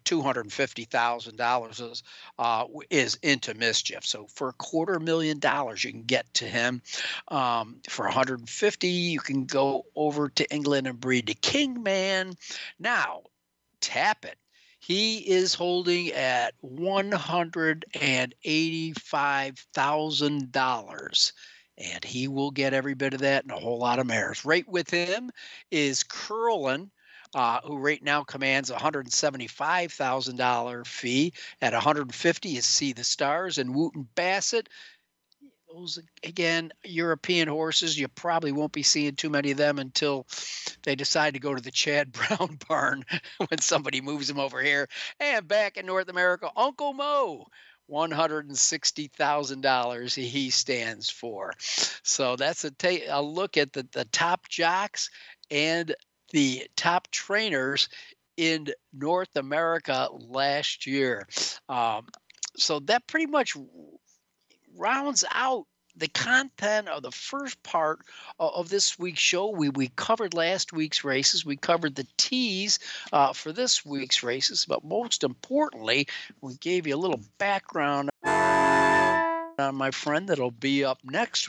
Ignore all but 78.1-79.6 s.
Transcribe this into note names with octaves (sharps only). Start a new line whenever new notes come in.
F#2 C#3 E4 A5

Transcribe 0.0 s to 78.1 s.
two hundred fifty thousand dollars. Uh, is into mischief. So for a quarter million dollars, you can get to him. Um, for one hundred fifty, you can go over to England and breed the Kingman. Now, Tapit. He is holding at one hundred and eighty-five thousand dollars and he will get every bit of that and a whole lot of mares. Right with him is Curlin, uh, who right now commands a $175,000 fee. At 150 is Sea the Stars and Wootton Bassett. Those again, European horses. You probably won't be seeing too many of them until they decide to go to the Chad Brown barn when somebody moves them over here. And back in North America, Uncle Mo $160,000 he stands for. So that's a, ta- a look at the, the top jocks and the top trainers in North America last year. Um, so that pretty much rounds out the content of the first part of this week's show. We we covered last week's races. We covered the teas uh, for this week's races, but most importantly, we gave you a little background